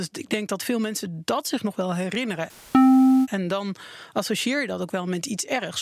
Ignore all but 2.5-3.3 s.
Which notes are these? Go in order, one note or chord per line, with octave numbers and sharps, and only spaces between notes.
C4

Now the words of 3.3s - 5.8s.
En dan associeer je dat ook wel met iets ergs.